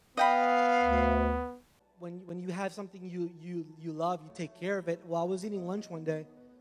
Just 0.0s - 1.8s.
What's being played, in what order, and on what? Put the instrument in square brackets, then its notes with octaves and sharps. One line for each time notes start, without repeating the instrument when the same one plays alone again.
[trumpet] B3 [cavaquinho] D#5 G5 B5 [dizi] F5
[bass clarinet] D2